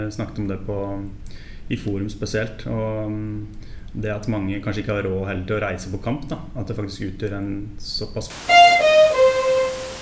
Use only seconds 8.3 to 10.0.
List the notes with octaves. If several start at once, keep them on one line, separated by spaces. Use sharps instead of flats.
F5
D#5
C5